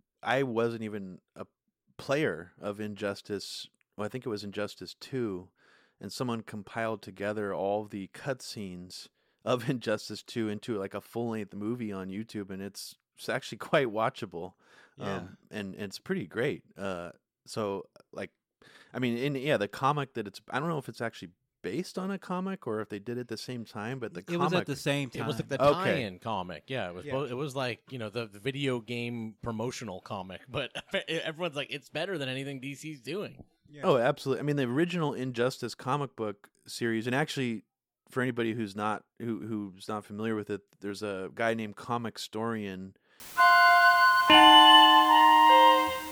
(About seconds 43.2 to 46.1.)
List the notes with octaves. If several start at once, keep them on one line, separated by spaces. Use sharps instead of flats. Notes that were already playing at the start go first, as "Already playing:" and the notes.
F5 C6 F#6
D#4 F#5 A5 F#7
A#5
C5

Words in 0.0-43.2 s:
I wasn't even a player of Injustice. Well, I think it was Injustice Two, and someone compiled together all the cutscenes of Injustice Two into like a full length movie on YouTube, and it's it's actually quite watchable. Yeah. Um, and, and it's pretty great. Uh, so like, I mean, in yeah, the comic that it's I don't know if it's actually based on a comic or if they did it at the same time, but the it comic was at the same time. it was like the Okay. tie-in comic. Yeah, it was. Yeah. bo- It was like you know the, the video game promotional comic, but everyone's like it's better than anything DC's doing. Oh, absolutely. I mean, the original Injustice comic book series, and actually, for anybody who's not who who's not familiar with it, there's a guy named Comicstorian